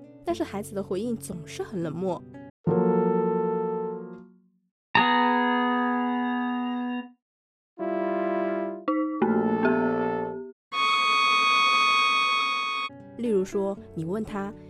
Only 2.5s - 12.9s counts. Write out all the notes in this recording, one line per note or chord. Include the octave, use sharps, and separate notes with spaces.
F3 F#3 A#3 A4
B3 G#4 A#5
G3 E4 F4
D#4
A#1 A3 A#3 A4
B3 G4
C#6 D#6